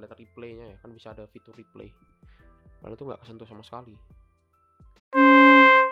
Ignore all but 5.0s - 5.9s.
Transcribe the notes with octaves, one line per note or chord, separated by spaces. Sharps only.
C#4 C5